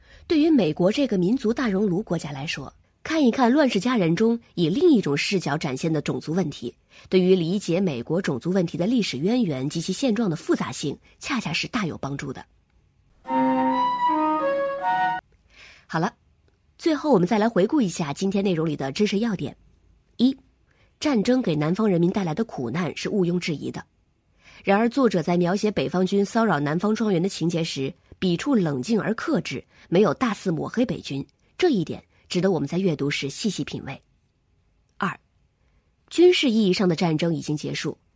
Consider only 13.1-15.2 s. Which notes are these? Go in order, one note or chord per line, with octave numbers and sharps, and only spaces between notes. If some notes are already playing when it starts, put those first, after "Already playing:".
C4 A#5
B5
D#4
C#5
F#5 A#5